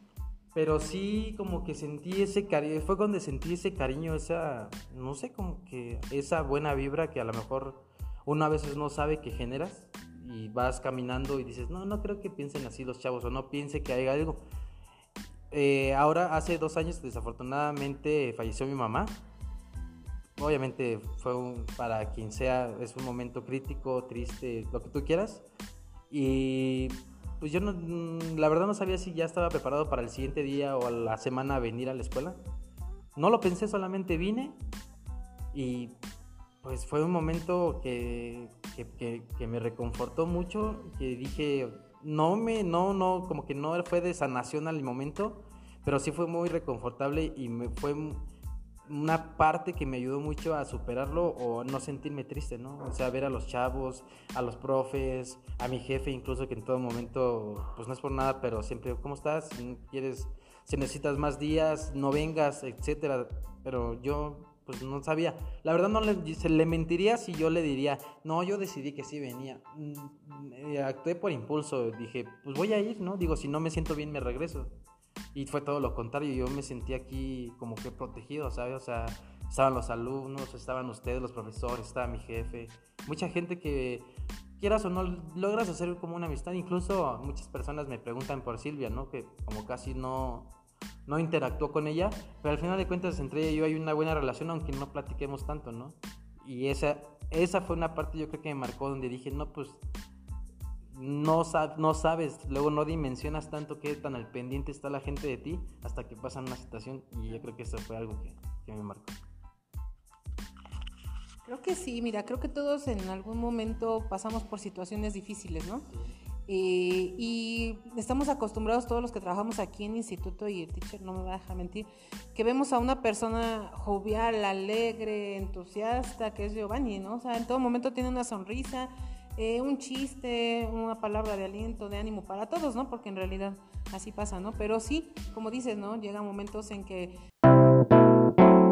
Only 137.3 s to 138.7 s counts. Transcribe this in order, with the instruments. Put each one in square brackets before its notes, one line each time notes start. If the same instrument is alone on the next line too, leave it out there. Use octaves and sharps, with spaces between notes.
[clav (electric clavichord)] C3 G3 C4 E4
B2 A3 E4
F#3 A3 C4 E4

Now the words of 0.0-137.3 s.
pero sí, como que sentí ese cariño, fue cuando sentí ese cariño, esa, no sé, como que esa buena vibra que a lo mejor uno a veces no sabe que generas y vas caminando y dices, no, no creo que piensen así los chavos o no piense que hay algo. Eh, ahora, hace dos años, desafortunadamente, falleció mi mamá. Obviamente fue para quien sea, es un momento crítico, triste, lo que tú quieras. Y pues yo no, mm, la verdad no sabía si ya estaba preparado para el siguiente día o a la semana venir a la escuela. No lo pensé, solamente vine y pues fue un momento que, que, me reconfortó mucho, que dije, no me, no, no, como que no fue de sanación al momento, pero sí fue muy reconfortable y me fue una parte que me ayudó mucho a superarlo o no sentirme triste, ¿no? O sea, ver a los chavos, a los profes, a mi jefe incluso que en todo momento, pues no es por nada, pero siempre, ¿cómo estás? Quieres, si necesitas más días, no vengas, etcétera. Pero yo, pues no sabía. La verdad no le, se le mentiría si yo le diría, no, yo decidí que sí venía. Mm, eh, actué por impulso, dije, pues voy a ir, ¿no? Digo, si no me siento bien, me regreso. Y fue todo lo contrario, yo me sentí aquí como que protegido, ¿sabes? O sea, estaban los alumnos, estaban ustedes, los profesores, estaba mi jefe, mucha gente que quieras o no logras hacer como una amistad, incluso muchas personas me preguntan por Silvia, ¿no? Que como casi no, no interactuó con ella, pero al final de cuentas entre ella y yo hay una buena relación, aunque no platiquemos tanto, ¿no? Y esa, esa fue una parte yo creo que me marcó donde dije, no, pues no, no sabes, luego no dimensionas tanto qué tan al pendiente está la gente de ti hasta que pasa una situación y yo creo que eso fue algo que, me marcó. Creo que sí, mira, creo que todos en algún momento pasamos por situaciones difíciles, ¿no? Eh, y estamos acostumbrados todos los que trabajamos aquí en instituto y el teacher no me va a dejar mentir, que vemos a una persona jovial, alegre, entusiasta, que es Giovanni, ¿no? O sea, en todo momento tiene una sonrisa, eh, un chiste, una palabra de aliento, de ánimo para todos, ¿no? Porque en realidad así pasa, ¿no? Pero sí, como dices, ¿no? Llegan momentos en que